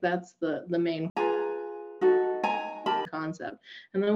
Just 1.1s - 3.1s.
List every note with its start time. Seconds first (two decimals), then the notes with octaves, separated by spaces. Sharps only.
1.16 F4 G#4 B4 G#5 A#5
2.01 D#4 F#4 A4
2.44 G#5 A#5
2.86 D#4 G4 A#4 A5 B5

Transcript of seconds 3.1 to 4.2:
concept. And then